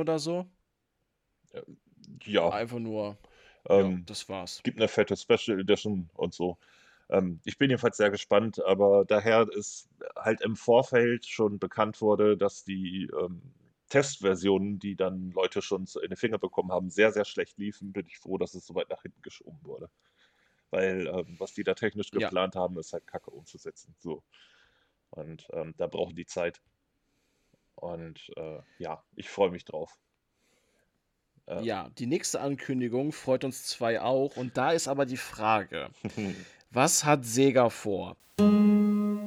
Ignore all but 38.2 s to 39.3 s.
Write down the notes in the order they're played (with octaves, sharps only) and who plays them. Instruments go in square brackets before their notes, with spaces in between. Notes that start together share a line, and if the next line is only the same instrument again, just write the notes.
[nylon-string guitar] G#3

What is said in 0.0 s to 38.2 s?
oder so? Ja, Einfach nur, ja, ähm, das war's. gibt eine fette Special Edition und so. Ähm, ich bin jedenfalls sehr gespannt, aber daher ist halt im Vorfeld schon bekannt wurde, dass die ähm, Testversionen, die dann Leute schon in die Finger bekommen haben, sehr, sehr schlecht liefen, bin ich froh, dass es so weit nach hinten geschoben wurde. Weil ähm, was die da technisch Ja. geplant haben, ist halt kacke umzusetzen. So. Und ähm, da brauchen die Zeit. Und äh, ja, ich freue mich drauf. Ja. ja, die nächste Ankündigung freut uns zwei auch. Und da ist aber die Frage, was hat Sega vor?